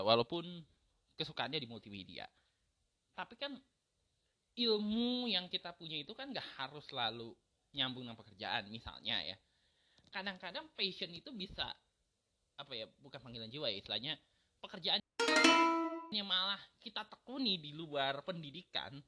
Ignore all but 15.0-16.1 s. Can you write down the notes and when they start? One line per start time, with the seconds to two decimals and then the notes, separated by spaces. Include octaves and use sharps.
15.20 A#4
15.28 D#4
15.36 F5
15.44 E4